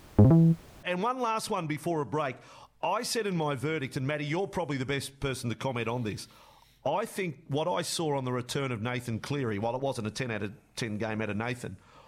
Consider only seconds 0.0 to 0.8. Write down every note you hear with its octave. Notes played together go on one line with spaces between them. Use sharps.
G#2
C3
E3